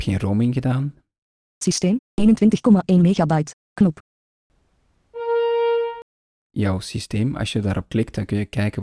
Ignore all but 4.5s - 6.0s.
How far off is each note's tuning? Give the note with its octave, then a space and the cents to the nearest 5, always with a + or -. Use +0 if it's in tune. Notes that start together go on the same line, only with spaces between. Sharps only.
A#4 +5